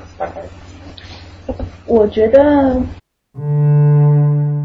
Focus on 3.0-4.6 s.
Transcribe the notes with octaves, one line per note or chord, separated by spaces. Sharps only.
D3